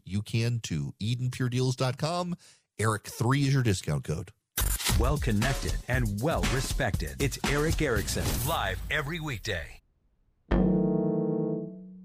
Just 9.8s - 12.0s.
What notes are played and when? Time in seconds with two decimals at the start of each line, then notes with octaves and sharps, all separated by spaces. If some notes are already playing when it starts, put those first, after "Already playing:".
10.51 G1 D#3 E3 F#3 A3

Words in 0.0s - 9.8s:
You can too. EdenPureDeals.com. ERICK3 is your discount code. Well connected and well respected. It's Erick Erickson, live every weekday.